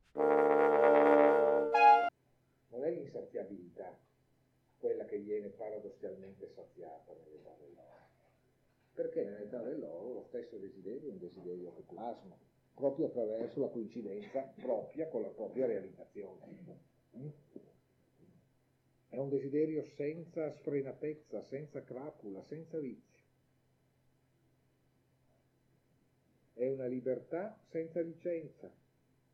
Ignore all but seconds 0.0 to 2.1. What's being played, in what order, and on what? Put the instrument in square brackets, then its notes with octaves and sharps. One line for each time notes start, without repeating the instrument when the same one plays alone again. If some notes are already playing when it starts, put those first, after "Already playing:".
[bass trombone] D2 [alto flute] A#4
[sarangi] D4
[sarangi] F5 [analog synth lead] G#5